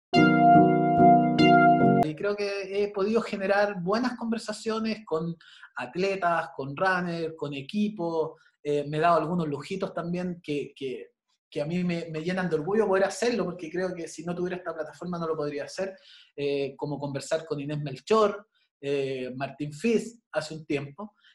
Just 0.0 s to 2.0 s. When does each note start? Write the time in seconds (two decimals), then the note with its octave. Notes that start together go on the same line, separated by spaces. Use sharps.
0.13 D#3 F#3 B3 F#4 F5
0.54 D#3 F#3 B3 F#4
0.97 D#3 F#3 B3 F#4
1.38 D#3 F#3 B3 F#4 F5
1.80 C#3 F#3 A#3